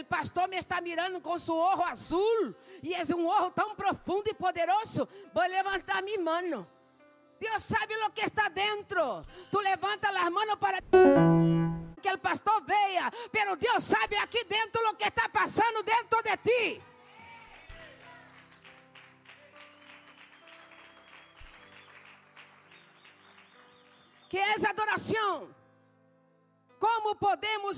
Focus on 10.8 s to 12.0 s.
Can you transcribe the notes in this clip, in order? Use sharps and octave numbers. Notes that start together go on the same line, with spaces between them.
F#4
C#4
E3